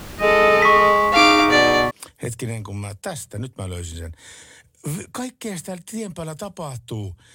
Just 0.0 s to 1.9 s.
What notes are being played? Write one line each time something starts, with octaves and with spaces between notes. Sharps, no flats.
G#3 A4 D#5
C#6 B6
D#4 G#4 F5 D6
B2 D5